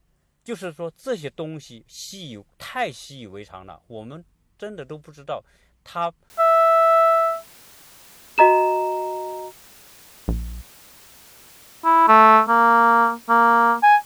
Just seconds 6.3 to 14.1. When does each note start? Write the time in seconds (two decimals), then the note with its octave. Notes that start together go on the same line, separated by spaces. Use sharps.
6.39 E5
8.38 F#4 D#5 A#5 E7
10.28 A#1
11.85 E4
12.08 A3
12.49 A#3
13.29 A#3
13.83 G#5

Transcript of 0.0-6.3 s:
就是说这些东西习以太习以为常了，我们真的都不知道，它